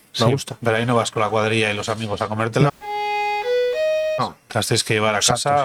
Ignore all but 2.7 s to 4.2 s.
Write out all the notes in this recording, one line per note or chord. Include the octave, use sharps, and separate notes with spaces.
G#4
B4
D#5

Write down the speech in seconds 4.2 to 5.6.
No. Te las tienes que llevar a Exacto, casa.